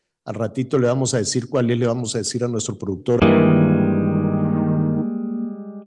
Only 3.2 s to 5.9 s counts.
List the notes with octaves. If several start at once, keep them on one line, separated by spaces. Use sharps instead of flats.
G2 D#3 E3 G3 G#3 A#3